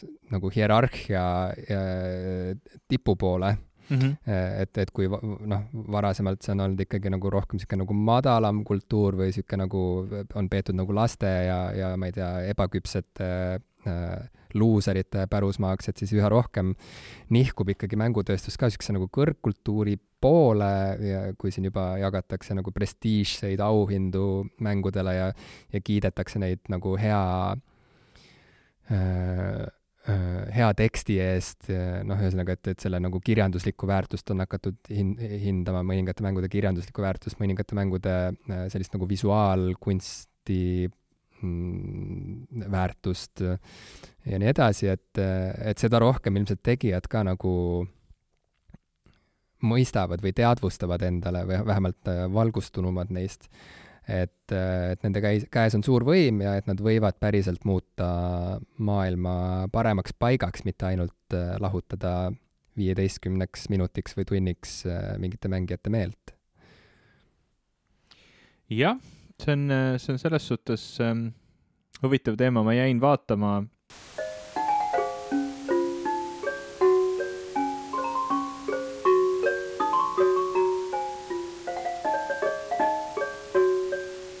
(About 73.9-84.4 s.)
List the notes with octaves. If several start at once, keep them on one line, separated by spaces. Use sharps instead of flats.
C5 D#5
D#4 F#5
G#5
F#5
G#4 C5 F5
C#4
F4 C5
D#4
G#4 C#5
F#4 F#5
A#4 C#5
C#4 G#5
G#4 C5 C6
A#5
C6
C#4 C#6
G#4 C5
F#4 C#6
A#4 C#5
D#4 D#6
C6
C#6
F#4 C#5 D#6
C#6
F#4 A#5
C5 G#5
F4
C5 F5
F#5
F5
D#4 D#5
C#5
C#5
G#4 C#5 D#5
F5
D#4 D#5
G#4 C#5
F#4 C#5
C#5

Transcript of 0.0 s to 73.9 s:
nagu hierarhia äh, tipu poole mm. -hmm. et, et kui noh, varasemalt see on olnud ikkagi nagu rohkem niisugune nagu madalam kultuur või niisugune nagu on peetud nagu laste ja, ja ma ei tea, ebaküpsete äh, luuserite pärusmaaks, et siis üha rohkem nihkub ikkagi mängutööstus ka niisuguse nagu kõrgkultuuri poole ja kui siin juba jagatakse nagu prestiižseid auhindu mängudele ja, ja kiidetakse neid nagu hea äh, hea teksti eest, noh, ühesõnaga, et, et selle nagu kirjanduslikku väärtust on hakatud hin-, hindama, mõningate mängude kirjanduslikku väärtust, mõningate mängude äh, sellist nagu visuaalkunsti mm, väärtust ja nii edasi, et, et seda rohkem ilmselt tegijad ka nagu mõistavad või teadvustavad endale või vähemalt äh, valgustunumad neist, et, et nende käis, käes on suur võim ja et nad võivad päriselt muuta maailma paremaks paigaks, mitte ainult äh, lahutada viieteistkümneks minutiks või tunniks äh, mingite mängijate meelt. jah, see on, see on selles suhtes ähm, huvitav teema, ma jäin vaatama